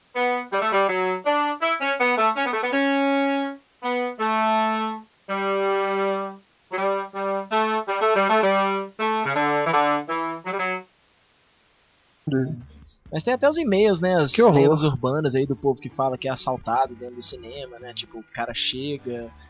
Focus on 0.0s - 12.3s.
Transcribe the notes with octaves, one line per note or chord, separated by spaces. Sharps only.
B3
G3
A3
G3
F#3
D4
E4
C#4
B3
A3
C#4
B3
A3
B3
C#4
B3
A3
G3
F#3
G3
G3
A3
G3
A3
G3
A3
G3
A3
C#3
D3
E3
D3
E3
F#3
G3
F#3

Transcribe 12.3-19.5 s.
de- Mas tem até os e-mails, né? As Que lendas urbanas aí do povo que fala que é assaltado dentro do cinema, né? Tipo, o cara chega,